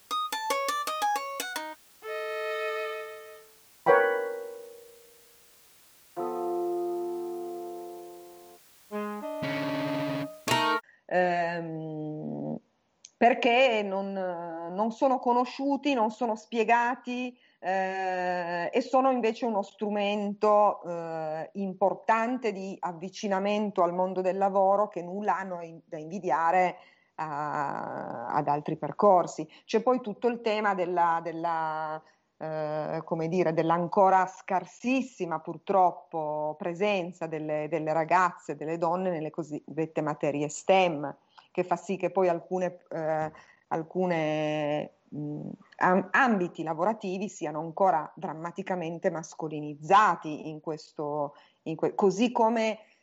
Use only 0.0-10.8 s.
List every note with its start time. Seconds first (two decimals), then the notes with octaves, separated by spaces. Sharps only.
0.11 D#6
0.32 A5
0.50 C#5
0.68 D5
0.87 D#5
1.02 G#5
1.16 C#5
1.40 F#5
1.56 D#4
2.03 A4 D#5
3.86 A#4 B4 C#5 F#5 G5 B5
6.17 F3 B3 A4 D#6
8.92 G#3
9.22 D4 D#5
9.43 D3 C#4
10.48 A3 D#4 A#4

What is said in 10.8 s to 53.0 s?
ehm, perché non, non, sono conosciuti, non sono spiegati eh, e sono invece uno strumento eh, importante di avvicinamento al mondo del lavoro che nulla hanno da invidiare a, ad altri percorsi. C'è poi tutto il tema della, della eh, come dire, dell'ancora scarsissima purtroppo presenza delle, delle, ragazze, delle donne nelle cosiddette materie STEM, che fa sì che poi alcune, eh, alcune ambiti lavorativi siano ancora drammaticamente mascolinizzati in questo, in que- così come